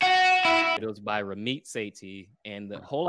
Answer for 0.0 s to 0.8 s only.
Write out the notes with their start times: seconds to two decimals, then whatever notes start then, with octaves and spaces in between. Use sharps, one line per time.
0.03 F#4
0.45 E4